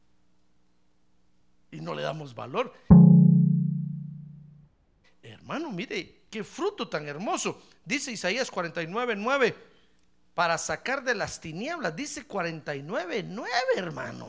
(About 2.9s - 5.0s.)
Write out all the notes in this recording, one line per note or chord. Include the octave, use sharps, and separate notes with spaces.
D3 F3 G#3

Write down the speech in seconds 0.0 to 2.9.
Y no le damos valor.